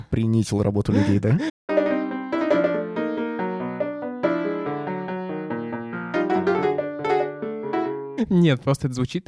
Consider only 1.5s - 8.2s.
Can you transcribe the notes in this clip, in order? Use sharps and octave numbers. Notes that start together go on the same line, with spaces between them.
G3 D#4
D4
C4 D#4
C4
D4 E4
D#4
D4 E4
F3
D4
A3
A#3 D#4
A#3
F#3
B2
D4
B3
F3 D4 E4
G#3
D3
F#3
F#3
D#3
A#2
A#2
F3
G3 D#4 F4
E4 F#4
F#2
F4 G4
D3 A4
F#4 G#4
D4
D3
A4
F#4 G#4
D4
A3
C#3
E4 F#4
C#3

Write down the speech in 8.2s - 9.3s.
Нет, просто это звучит...